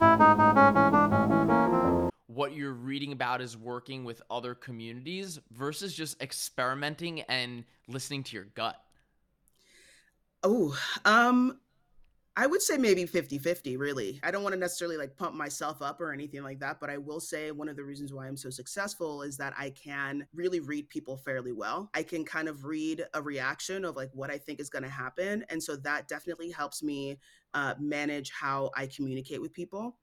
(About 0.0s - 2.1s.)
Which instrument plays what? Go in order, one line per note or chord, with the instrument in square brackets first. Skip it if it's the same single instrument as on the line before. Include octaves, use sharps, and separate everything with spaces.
[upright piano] A1 [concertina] E4
[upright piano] G#2 [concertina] D#4
[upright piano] A1 [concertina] D#4
[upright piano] G#2 [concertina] C#4
[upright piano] E3 [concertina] C#4
[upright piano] G#2 [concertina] D4
[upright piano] A1 [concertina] C#4
[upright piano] E3 [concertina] C#4
[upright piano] A#3 [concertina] C#4
[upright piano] F3
[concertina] C4
[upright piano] F2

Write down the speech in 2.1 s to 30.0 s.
what you're reading about is working with other communities versus just experimenting and listening to your gut? Oh, um I would say maybe 50 50, really. I don't want to necessarily like pump myself up or anything like that, but I will say one of the reasons why I'm so successful is that I can really read people fairly well. I can kind of read a reaction of like what I think is going to happen. And so that definitely helps me uh, manage how I communicate with people.